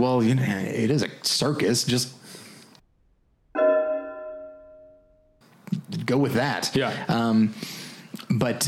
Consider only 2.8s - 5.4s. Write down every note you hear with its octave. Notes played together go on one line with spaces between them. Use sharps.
C#4 F#4 A#4 B4 D#5